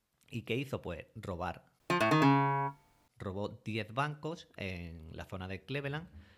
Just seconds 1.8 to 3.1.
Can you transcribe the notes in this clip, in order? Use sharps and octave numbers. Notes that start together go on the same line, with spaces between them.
F3
A2
D#3
C#3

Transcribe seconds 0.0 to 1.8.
¿Y qué hizo? Pues robar.